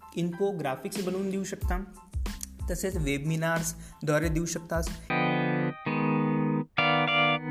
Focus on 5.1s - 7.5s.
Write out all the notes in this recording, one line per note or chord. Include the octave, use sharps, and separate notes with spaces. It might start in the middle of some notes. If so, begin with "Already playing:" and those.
Already playing: D3 F3 B3 D#5 G5
D#3 G#3 B3
D#3 B3 D5 F5
D5 F5